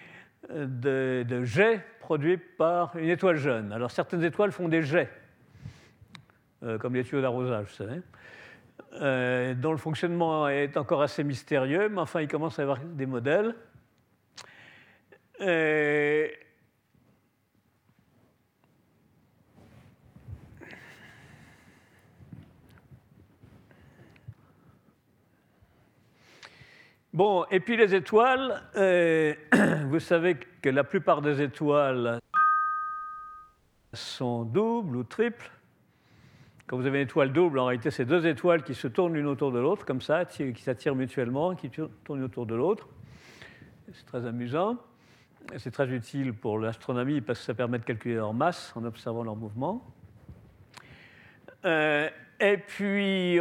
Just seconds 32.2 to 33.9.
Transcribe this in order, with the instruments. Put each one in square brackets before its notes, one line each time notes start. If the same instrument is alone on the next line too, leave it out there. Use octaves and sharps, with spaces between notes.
[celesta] D#6 G6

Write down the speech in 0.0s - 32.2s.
de, jet produit par une étoile jeune. Alors certaines étoiles font des jets, euh, comme les tuyaux d'arrosage, vous savez, euh, dont le fonctionnement est encore assez mystérieux, mais enfin il commence à avoir des modèles. Euh, Bon, et puis les étoiles, euh, vous savez que la plupart des étoiles